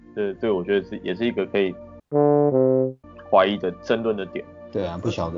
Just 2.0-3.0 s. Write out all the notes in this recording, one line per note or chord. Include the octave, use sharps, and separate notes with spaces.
D3
C3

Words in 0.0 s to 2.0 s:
这这个我觉得是也是一个可以